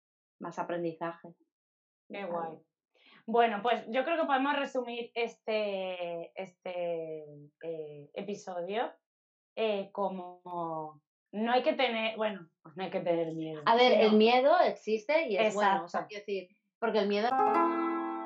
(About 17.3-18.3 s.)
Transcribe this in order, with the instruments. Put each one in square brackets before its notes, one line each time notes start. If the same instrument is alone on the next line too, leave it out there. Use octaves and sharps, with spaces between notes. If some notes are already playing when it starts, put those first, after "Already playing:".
[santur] C4
G#4
A3
E4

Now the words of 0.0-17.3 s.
Más aprendizaje. Qué guay. Bueno, pues yo creo que podemos resumir este, este eh, episodio eh, como no hay que tener, bueno, pues no hay que tener miedo. A ver, el miedo existe y es bueno, o sea, quiero decir, porque el miedo